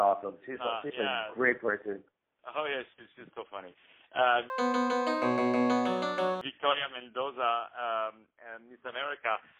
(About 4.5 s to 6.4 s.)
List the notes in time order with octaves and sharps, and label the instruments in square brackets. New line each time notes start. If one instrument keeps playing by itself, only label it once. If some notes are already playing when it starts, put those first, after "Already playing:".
Already playing: [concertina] C5
[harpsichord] B3
B3
B3
D#4
[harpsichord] B2 [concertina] C#5
[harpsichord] B2
B2
B3
[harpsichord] F#3 [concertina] D5
[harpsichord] D4 [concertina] D5
[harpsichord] F#3 [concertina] C#5